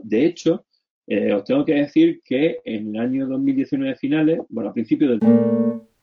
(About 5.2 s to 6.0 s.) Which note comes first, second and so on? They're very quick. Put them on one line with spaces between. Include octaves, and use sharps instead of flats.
A3 A#2 A#3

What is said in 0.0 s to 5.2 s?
De hecho, eh, os tengo que decir que en el año 2019 finales, bueno, a principios del